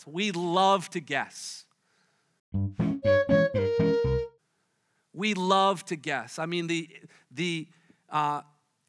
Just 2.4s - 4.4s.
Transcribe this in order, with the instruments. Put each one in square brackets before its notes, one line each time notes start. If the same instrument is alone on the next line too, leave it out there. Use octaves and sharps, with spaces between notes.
[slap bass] G2
E3 G#3 C#4
[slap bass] G2 [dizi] C#5
[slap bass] E3 G#3 C#4 [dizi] C#5
[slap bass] G2 [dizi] A#4 C5
[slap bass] E3 G#3 C#4
C2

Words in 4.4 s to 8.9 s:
We love to guess. I mean, the, the, uh,